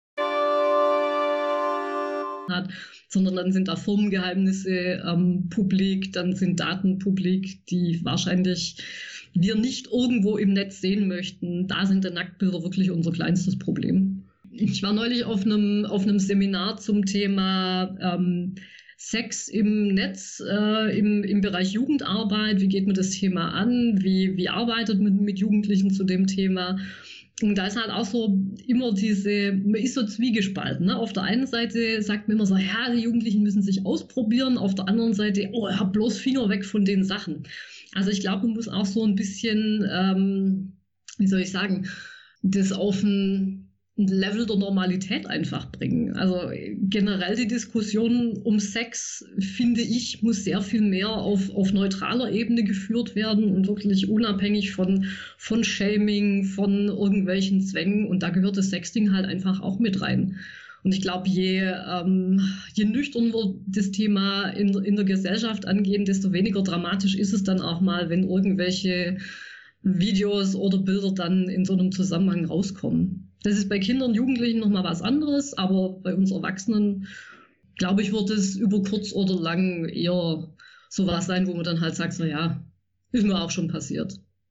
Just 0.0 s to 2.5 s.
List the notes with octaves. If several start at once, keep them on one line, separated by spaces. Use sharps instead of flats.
D4 F4 G4 D5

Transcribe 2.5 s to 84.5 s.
hat, sondern dann sind da Firmengeheimnisse ähm, publik, dann sind Daten publik, die wahrscheinlich wir nicht irgendwo im Netz sehen möchten. Da sind die Nacktbilder wirklich unser kleinstes Problem. Ich war neulich auf einem, auf einem Seminar zum Thema ähm, Sex im Netz, äh, im, im Bereich Jugendarbeit, wie geht man das Thema an, wie, wie arbeitet man mit Jugendlichen zu dem Thema. Und da ist halt auch so immer diese, man ist so zwiegespalten. Ne? Auf der einen Seite sagt man immer so, ja, die Jugendlichen müssen sich ausprobieren. Auf der anderen Seite, oh, hab bloß Finger weg von den Sachen. Also ich glaube, man muss auch so ein bisschen, ähm, wie soll ich sagen, das auf ein ein Level der Normalität einfach bringen. Also generell die Diskussion um Sex, finde ich, muss sehr viel mehr auf, auf neutraler Ebene geführt werden und wirklich unabhängig von, von Shaming, von irgendwelchen Zwängen. Und da gehört das Sexting halt einfach auch mit rein. Und ich glaube, je, ähm, je nüchtern wir das Thema in, in der Gesellschaft angehen, desto weniger dramatisch ist es dann auch mal, wenn irgendwelche Videos oder Bilder dann in so einem Zusammenhang rauskommen. Das ist bei Kindern und Jugendlichen nochmal was anderes, aber bei uns Erwachsenen, glaube ich, wird es über kurz oder lang eher sowas sein, wo man dann halt sagt, so ja, ist mir auch schon passiert.